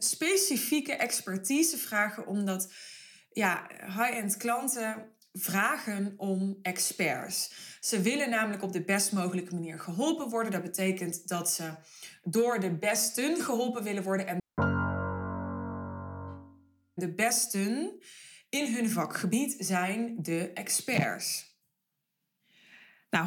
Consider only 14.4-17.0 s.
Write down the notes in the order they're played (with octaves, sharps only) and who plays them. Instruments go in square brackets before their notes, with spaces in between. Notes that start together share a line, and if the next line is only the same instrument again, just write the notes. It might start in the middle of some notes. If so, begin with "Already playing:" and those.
[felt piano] F#1 F6